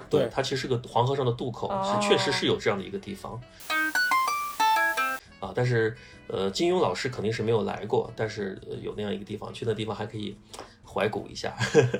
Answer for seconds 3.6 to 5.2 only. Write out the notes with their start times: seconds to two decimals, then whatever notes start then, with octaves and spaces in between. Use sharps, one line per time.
3.70 D#4
3.95 F#6
4.11 C6
4.28 D6
4.60 A4
4.76 E4
4.97 C4